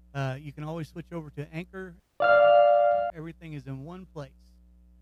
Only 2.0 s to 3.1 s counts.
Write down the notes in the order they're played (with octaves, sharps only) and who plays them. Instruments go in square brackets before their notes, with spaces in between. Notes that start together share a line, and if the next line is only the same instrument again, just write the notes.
[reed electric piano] D5 F5 F6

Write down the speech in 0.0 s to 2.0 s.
uh, you can always switch over to Anchor.